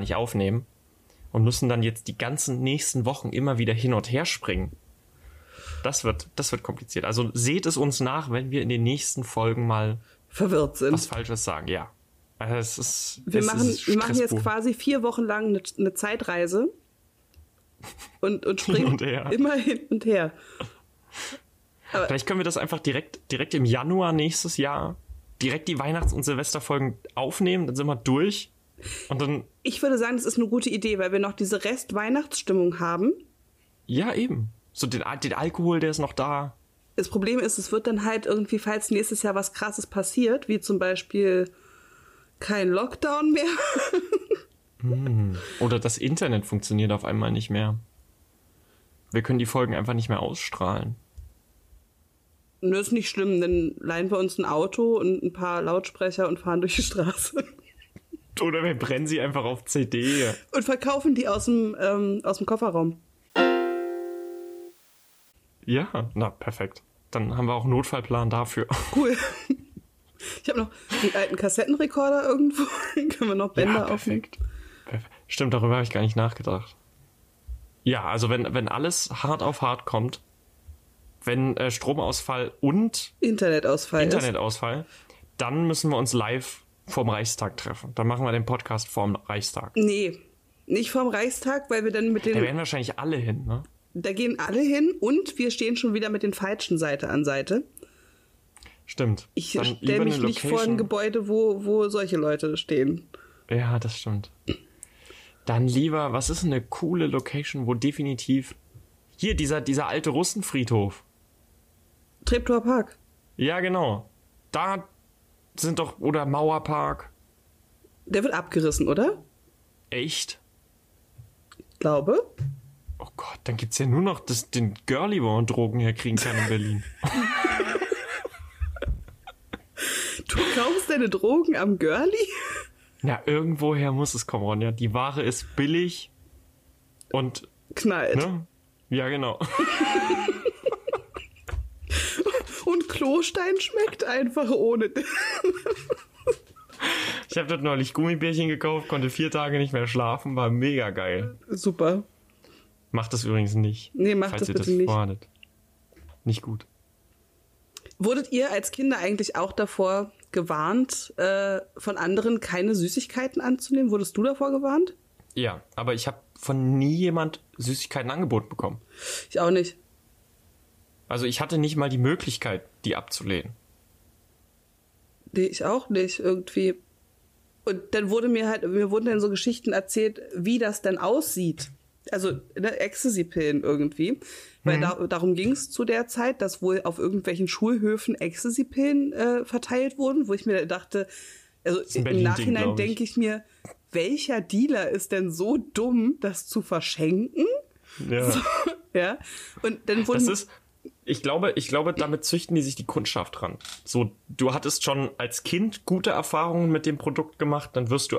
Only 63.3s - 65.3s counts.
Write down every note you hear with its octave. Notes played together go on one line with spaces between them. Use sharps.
C4 F4 G4 A#4